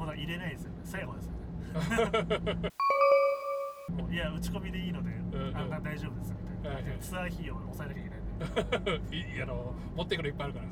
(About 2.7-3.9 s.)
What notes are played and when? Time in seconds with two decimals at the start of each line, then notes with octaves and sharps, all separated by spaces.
2.80 C#6
2.90 C#5
3.01 D6
3.12 C#5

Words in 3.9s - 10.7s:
もういや打ち込みでいいので、ん。あんな大丈夫ですみたいな、はいはい。ツアー費用を抑えなきゃいけないんで いいあの持ってくるいっぱいあるから。